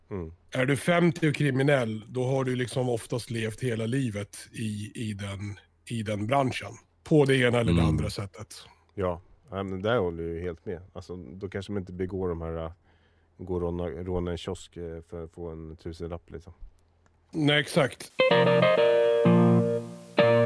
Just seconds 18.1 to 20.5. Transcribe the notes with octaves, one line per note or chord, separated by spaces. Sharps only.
C5
C3 F3 A#4 D5
A#4 D5
C5 D#5
A#4 D5
A#2 F3
A#2 F3 A#4 D5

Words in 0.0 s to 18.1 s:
Mm. Är du 50 och kriminell, då har du liksom oftast levt hela livet i, i, den, i den branschen. På det ena eller det Mm. andra sättet. Ja, ja men där håller jag ju helt med. Alltså, då kanske man inte begår de här äh, gå och råna, råna en kiosk eh, för att få en tusenlapp liksom. Nej, exakt.